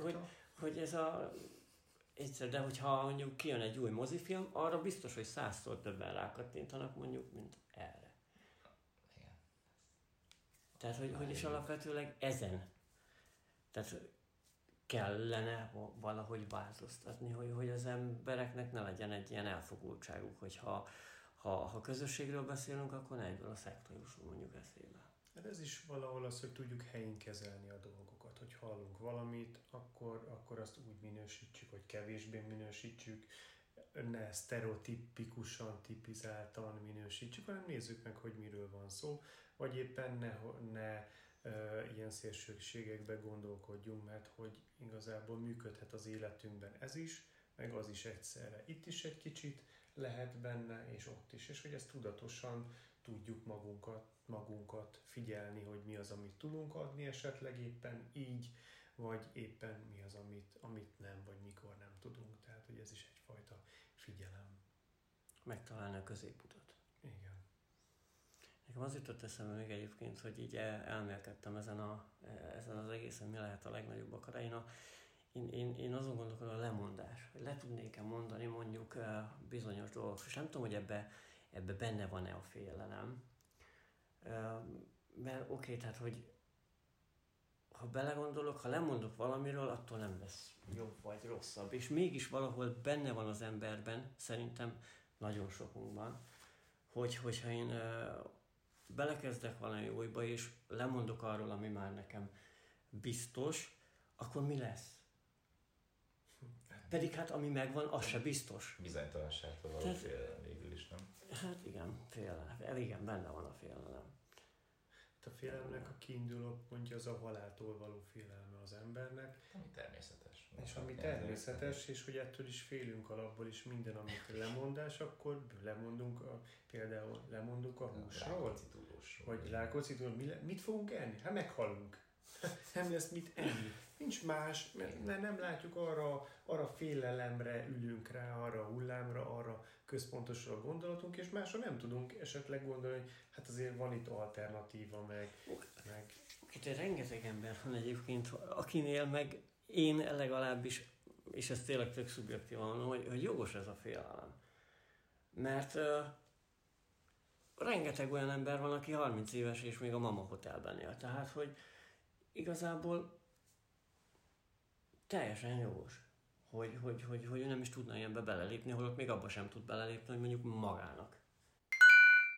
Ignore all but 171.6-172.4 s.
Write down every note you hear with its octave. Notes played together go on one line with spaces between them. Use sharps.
C7
F#6
D7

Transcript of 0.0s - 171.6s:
hogy, hogy ez a egyszer, de hogyha mondjuk kijön egy új mozifilm, arra biztos, hogy százszor többen rákattintanak mondjuk, mint erre. Tehát, hogy, hogy is alapvetőleg ezen. Tehát kellene valahogy változtatni, hogy, hogy az embereknek ne legyen egy ilyen elfogultságuk, hogy ha, ha, ha közösségről beszélünk, akkor ne egyből a szekta mondjuk eszébe. Hát ez is valahol az, hogy tudjuk helyén kezelni a dolgokat, hogy hallunk valamit, akkor, akkor azt úgy minősítsük, hogy kevésbé minősítsük, ne sztereotipikusan, tipizáltan minősítsük, hanem nézzük meg, hogy miről van szó, vagy éppen ne, ne e, ilyen szélsőségekbe gondolkodjunk, mert hogy igazából működhet az életünkben ez is, meg az is egyszerre. Itt is egy kicsit lehet benne, és ott is, és hogy ezt tudatosan tudjuk magunkat magunkat figyelni, hogy mi az, amit tudunk adni esetleg éppen így, vagy éppen mi az, amit, amit nem, vagy mikor nem tudunk. Tehát, hogy ez is egyfajta figyelem. Megtalálni a középutat. Igen. Nekem az jutott eszembe még egyébként, hogy így elmélkedtem ezen, a, ezen az egészen, mi lehet a legnagyobb akadály. Én, én, én, azon gondolkodom a lemondás, hogy le tudnék-e mondani mondjuk eh, bizonyos dolgok, és nem tudom, hogy ebbe, ebbe benne van-e a félelem, mert oké, okay, tehát hogy ha belegondolok, ha lemondok valamiről, attól nem lesz jobb vagy rosszabb. És mégis valahol benne van az emberben, szerintem nagyon sokunkban, hogy, hogyha én uh, belekezdek valami újba, és lemondok arról, ami már nekem biztos, akkor mi lesz? Pedig hát ami megvan, az se biztos. Bizonytalanságtól való Tehát, félelem végül is, nem? Hát igen, félelem. Igen, benne van a félelem. A félelemnek a kiinduló pontja az a haláltól való félelme az embernek. Ami természetes. És ami természetes, és hogy ettől is félünk alapból is minden, amit lemondás, akkor lemondunk, a, például lemondunk a húsról. Vagy lákocitúrós. Mit fogunk enni? Hát meghalunk. Nem lesz mit enni. Nincs más, mert nem látjuk arra, arra félelemre ülünk rá, arra hullámra, arra központosra a gondolatunk, és másra nem tudunk esetleg gondolni, hogy hát azért van itt alternatíva, meg... meg... Itt rengeteg ember van egyébként, akinél meg én legalábbis, és ez tényleg tök szubjektív van, hogy, hogy jogos ez a félelem. Mert uh, rengeteg olyan ember van, aki 30 éves és még a mama hotelben él. Tehát, hogy igazából teljesen jogos, hogy, hogy, hogy, hogy ő nem is tudna ilyenbe belelépni, holott még abba sem tud belelépni, hogy mondjuk magának